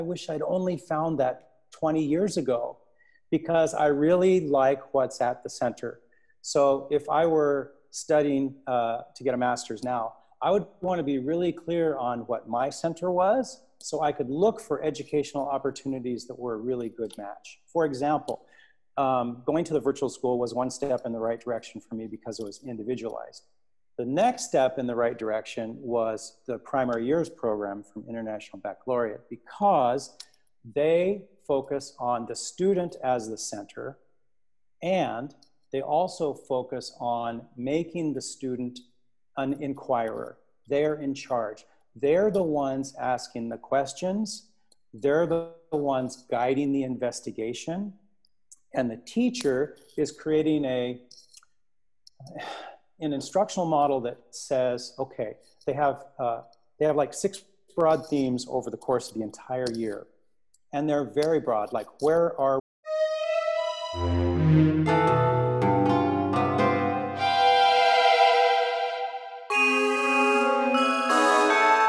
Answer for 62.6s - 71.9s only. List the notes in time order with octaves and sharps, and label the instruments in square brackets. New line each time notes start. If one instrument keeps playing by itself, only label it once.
[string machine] D#5
E5
B5
F2
D#3
[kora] E3 A4 F5
B2
G2
C#4 F4
C3 B3
B3 C4 F4 C5
[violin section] B4 E5 F5 G5
[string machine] C4 G6 B6 [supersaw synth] G#4 [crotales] C#6 D#7 F7
[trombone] C#4
[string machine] B3 C4 C5
[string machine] E5 G#5 D#6 [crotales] E6 [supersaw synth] F#6 G#6
[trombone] B3 [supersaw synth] D#4 G#4 C#5 [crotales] C#6 E6 G#6
[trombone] A4 [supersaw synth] A5 [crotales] G6 C#7